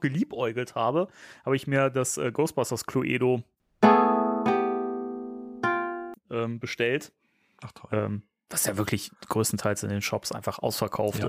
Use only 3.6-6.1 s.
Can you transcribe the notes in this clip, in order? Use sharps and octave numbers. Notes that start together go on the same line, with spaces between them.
A3 B3 E4 G#4
B3 G4
F4 G5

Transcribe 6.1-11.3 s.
ähm, bestellt. Ach toll. Ähm, was ja wirklich größtenteils in den Shops einfach ausverkauft ja.